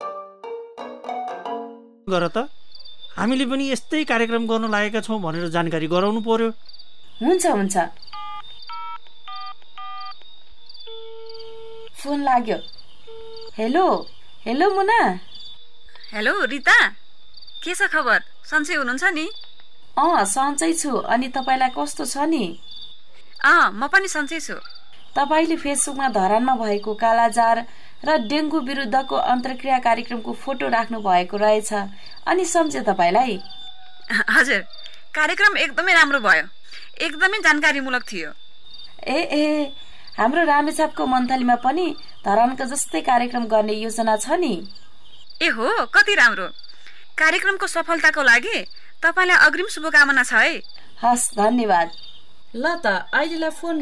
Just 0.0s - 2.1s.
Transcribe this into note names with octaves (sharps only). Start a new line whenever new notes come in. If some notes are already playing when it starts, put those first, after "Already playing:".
G3 D5
A#4
B3 D#4 C#5
B3 D#5 F#5
F3 F#3 C5
A#3 C#4 B5